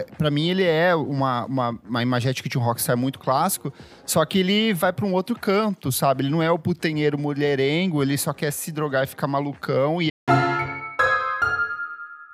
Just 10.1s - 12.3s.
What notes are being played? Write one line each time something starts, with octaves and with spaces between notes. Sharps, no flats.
C#3 F4 A5 E6
C#7
C5 D#6 E6 G#6
F6